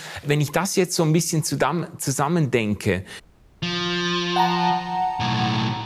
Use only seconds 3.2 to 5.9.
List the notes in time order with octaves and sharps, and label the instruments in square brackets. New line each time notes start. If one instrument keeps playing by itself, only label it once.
[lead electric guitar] F3
[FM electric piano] F#5 A5 A#5
[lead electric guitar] B1 A2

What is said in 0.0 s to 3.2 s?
Wenn ich das jetzt so ein bisschen zusammendenke